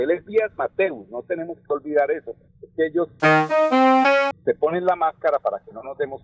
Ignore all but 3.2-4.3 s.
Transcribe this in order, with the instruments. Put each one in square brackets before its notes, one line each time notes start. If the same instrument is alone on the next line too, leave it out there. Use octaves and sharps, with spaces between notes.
[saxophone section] D#3
D#4
C4
C#4